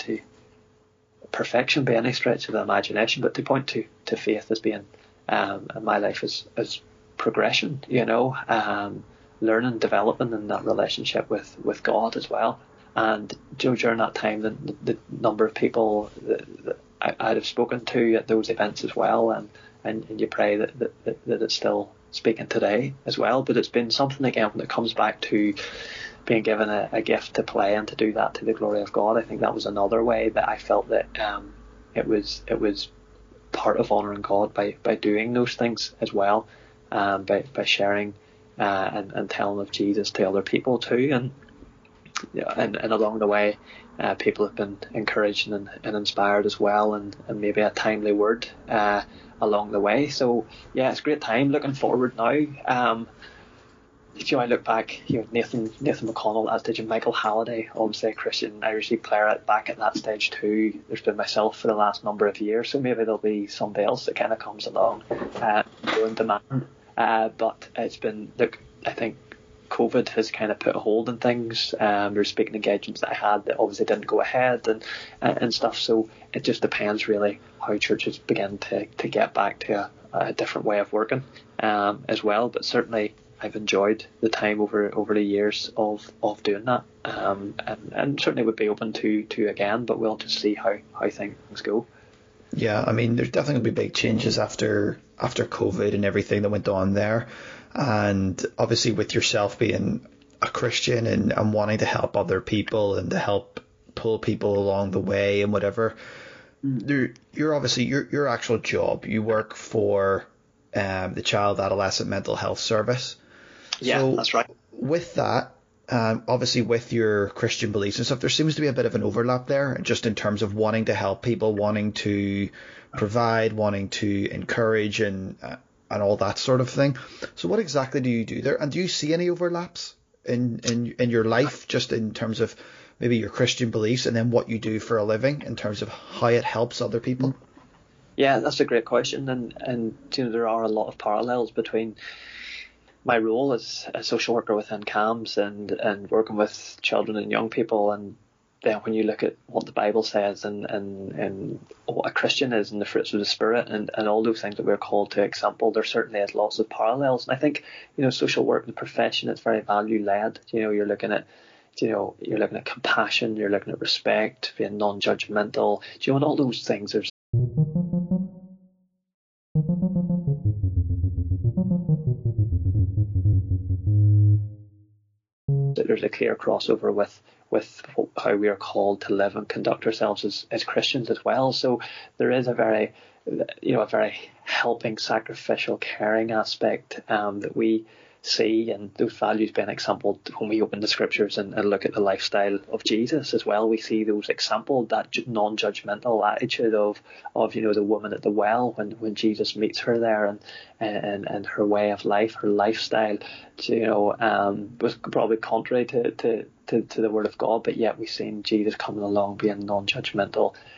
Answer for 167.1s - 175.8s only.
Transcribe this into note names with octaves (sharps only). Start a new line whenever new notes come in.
A#2
B2
D#3
F3
F3
F#3
D#3
F3
F#3
F3
F3
C#3
G#2
F#2
F2
F2
F#2
F2
F#2
A#2
F#3
F3
D#3
B2
A#2
G#2
F2
F#2
G#2
F#2
G#2
F#2
G#2
F#2
F#2
F#2
G#2
C#3